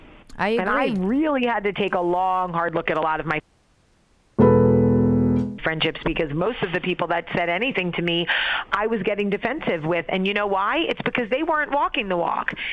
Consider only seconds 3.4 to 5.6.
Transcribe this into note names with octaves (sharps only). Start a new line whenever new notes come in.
E1 B2 A4 B4 B5